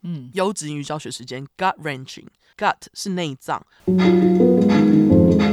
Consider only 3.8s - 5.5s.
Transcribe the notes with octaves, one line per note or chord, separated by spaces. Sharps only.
F#3
F4
F4
B3
G#3
D#3
D#3
F2
G#3